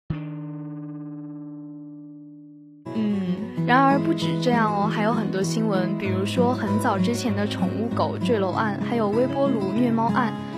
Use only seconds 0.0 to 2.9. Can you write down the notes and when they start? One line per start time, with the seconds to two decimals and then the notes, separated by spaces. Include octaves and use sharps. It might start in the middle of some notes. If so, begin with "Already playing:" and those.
0.10 D#3 D4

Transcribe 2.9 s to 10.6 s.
嗯。然而不止这样哦，还有很多新闻，比如说很早之前的宠物狗坠楼案，还有微波炉虐猫案。